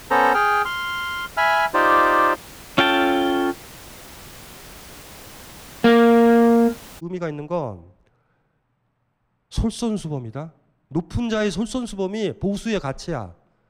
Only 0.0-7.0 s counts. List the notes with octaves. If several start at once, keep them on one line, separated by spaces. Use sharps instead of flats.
B3 C#4 A4 C5 A#5
G#4 G5 F6
C6 F6
E5 G#5 B5 F6
D#4 F4 G4 C5 D5
C#4 F4 A4 G5 A5
A#3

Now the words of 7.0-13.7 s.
의미가 있는 건 솔선수범이다. 높은 자의 솔선수범이 보수의 가치야.